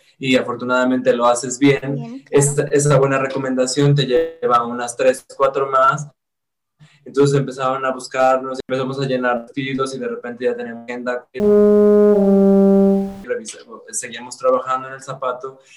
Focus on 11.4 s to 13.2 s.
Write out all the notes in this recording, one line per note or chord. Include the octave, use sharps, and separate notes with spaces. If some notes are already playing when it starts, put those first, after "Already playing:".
Already playing: G#3
G3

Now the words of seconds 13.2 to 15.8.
revisamos, seguíamos trabajando en el zapato